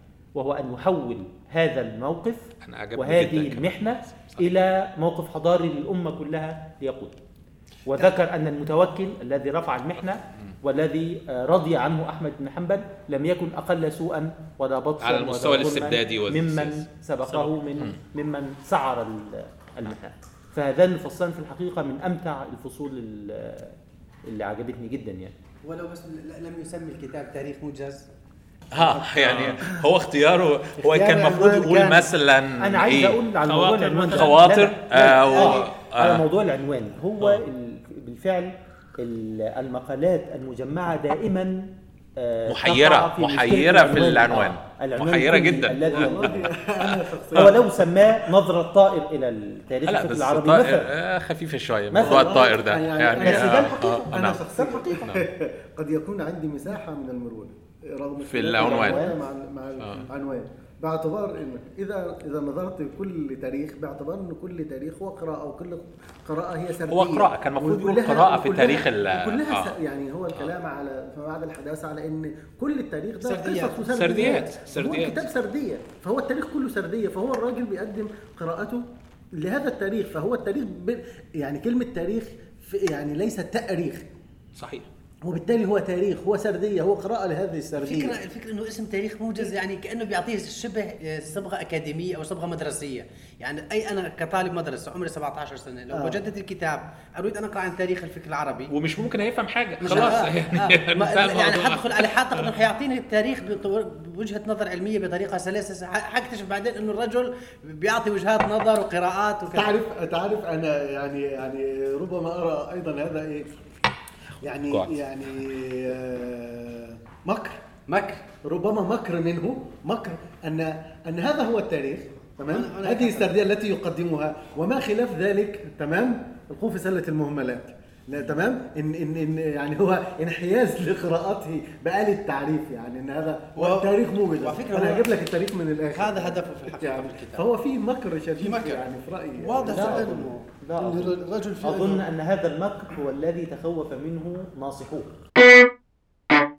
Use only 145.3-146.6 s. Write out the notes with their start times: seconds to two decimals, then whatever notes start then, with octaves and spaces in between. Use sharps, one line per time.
145.37 B3
146.31 D3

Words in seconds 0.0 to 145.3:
وهو أن يحول هذا الموقف وهذه. المحنة. إلى موقف حضاري للأمة كلها ليقود وذكر أن المتوكل الذي رفع المحنة والذي آه، رضي عنه أحمد بن حنبل لم يكن أقل سوءا ولا بطشا على المستوى الاستبدادي. ممن سبقه من ممن سعر ال- المحنة فهذان الفصلان في الحقيقة من أمتع الفصول ال- اللي عجبتني جدا يعني ولو بس لم يسمي الكتاب تاريخ موجز ها يعني هو اختياره هو اختيار كان المفروض يقول مثلا أنا عايز إيه؟ أقول على موضوع العنوان. خواطر، لا، آه، على آه. موضوع العنوان هو آه. بالفعل ال- المقالات المجمعة دائما آه، محيرة، في محيرة في العنوان. آه، العنوان محيرة جداً. الذي هو لو سماه نظرة طائر إلى التاريخ العربي الطائر مثلا آه، خفيفة شوية. موضوع الطائر ده يعني- يعني بس ده آه، الحقيقة. آه، أنا نعم. شخصيا قد يكون عندي مساحة من المرونة رغم في العنوان. مع آه. العنوان باعتبار إنك إذا إذا نظرت لكل تاريخ باعتبار ان كل تاريخ هو قراءة وكل قراءة هي سردية هو قراءة، كان المفروض يقول قراءة في وكلها- تاريخ ال- وكلها آه. يعني هو الكلام على فيما بعد الحداثه على إن كل التاريخ ده سرديات. قصص وسرديات سرديات. هو سرديات. الكتاب سردية فهو التاريخ كله سردية فهو الراجل بيقدم قراءته لهذا التاريخ فهو التاريخ ب... يعني كلمة تاريخ يعني ليس تاريخ صحيح وبالتالي هو تاريخ هو سردية هو قراءة لهذه السردية. الفكرة الفكرة إنه اسم تاريخ موجز يعني كأنه بيعطيه شبه آه، صبغة أكاديمية أو صبغة مدرسية، يعني أي أنا كطالب مدرسة عمري 17 سنة لو آه. وجدت الكتاب أريد أن أقرأ عن تاريخ الفكر العربي. ومش ممكن هيفهم حاجة. مش خلاص آه يعني آه. يعني الموضوع. حدخل عليه حاعتقد انه حيعطيني التاريخ بوجهة نظر علمية بطريقة سلسه حكتشف بعدين إنه الرجل بيعطي وجهات نظر وقراءات وكذا. تعرف تعرف أنا يعني يعني ربما أرى أيضا هذا إيه؟ يعني قعد. يعني آه، مكر. مكر. ربما مكر منه. مكر أن أن هذا هو التاريخ تمام؟ هذه السردية التي يقدمها. وما خلاف ذلك تمام؟ القوا في سلة المهملات. لا، تمام؟ إن إن إن يعني هو انحياز لقراءته بآل التعريف يعني إن هذا و- هو التاريخ موجز. أنا هجيب لك التاريخ من الآخر. هذا هدفه في الحقيقة يعني بالكتاب. فهو في مكر شديد في مكر. يعني في رأيي. واضح يعني. جدا. لا أظن. الرجل فعلا أظن أن هذا المكر هو الذي تخوف منه ناصحوه.